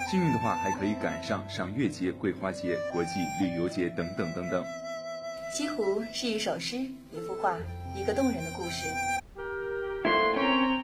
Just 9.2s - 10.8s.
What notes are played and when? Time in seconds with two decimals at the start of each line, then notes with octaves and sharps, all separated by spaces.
9.37 G4 A#4
10.05 A3 A#3 C4 D4 E4 C6
10.36 C4 C#4 A#4 C5 C#5 G5 A#5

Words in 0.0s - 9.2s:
幸运的话，还可以赶上赏月节、桂花节、国际旅游节等等等等。西湖是一首诗，一幅画，一个动人的故事。